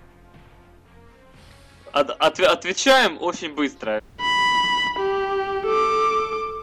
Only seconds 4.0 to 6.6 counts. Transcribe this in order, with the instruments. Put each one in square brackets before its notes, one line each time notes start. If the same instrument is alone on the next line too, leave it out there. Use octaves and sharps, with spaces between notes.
[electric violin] B5
G4
A4 D6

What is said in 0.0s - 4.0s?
От- отве- отвечаем очень быстро.